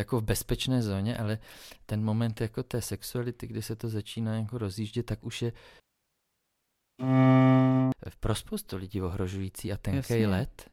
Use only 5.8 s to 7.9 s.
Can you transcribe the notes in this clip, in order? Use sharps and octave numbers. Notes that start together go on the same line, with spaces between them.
C3